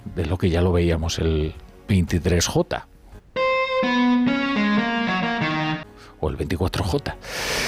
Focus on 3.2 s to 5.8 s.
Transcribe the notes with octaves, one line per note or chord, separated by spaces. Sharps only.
C5
B3
C#4
G#3
A#3
F#3
A#3
D#3